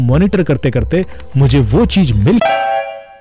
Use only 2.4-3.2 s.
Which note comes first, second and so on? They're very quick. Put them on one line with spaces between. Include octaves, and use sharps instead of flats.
E5 G5 C#5